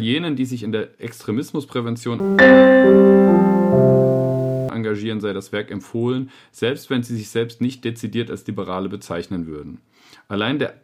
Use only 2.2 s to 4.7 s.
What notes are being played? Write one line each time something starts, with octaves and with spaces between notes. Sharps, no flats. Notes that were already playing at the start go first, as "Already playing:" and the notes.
Already playing: G3
C4 A6
G3
F3
C3